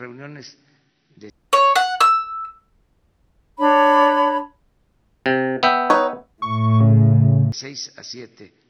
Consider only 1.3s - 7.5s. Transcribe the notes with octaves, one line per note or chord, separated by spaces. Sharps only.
C#5
F#5
E6
D4 C#5 B5
C3
B3 E5 G5
D#4 B4 C#5
A2 C#6
C#3